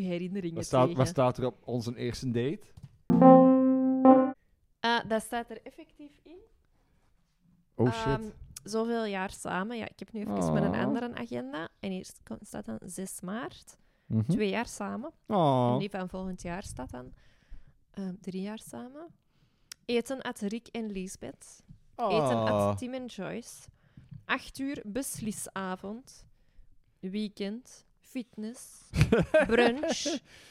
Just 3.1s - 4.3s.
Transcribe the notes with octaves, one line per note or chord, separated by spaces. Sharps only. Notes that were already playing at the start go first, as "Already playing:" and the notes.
Already playing: F3 A#3 C4
C4
C4
D4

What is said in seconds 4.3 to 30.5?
Ah, dat staat er effectief in. Oh shit. Ehm, zoveel jaar samen. Ja, ik heb nu even Oh. met een andere agenda. En hier komt- staat dan 6 maart. Mhm. Twee jaar samen. Oh. En die van volgend jaar staat dan ehm, drie jaar samen. Eten at Rick en Lisbeth. Eten Oh. at Tim en Joyce. Acht uur beslisavond. Weekend. Fitness. Brunch.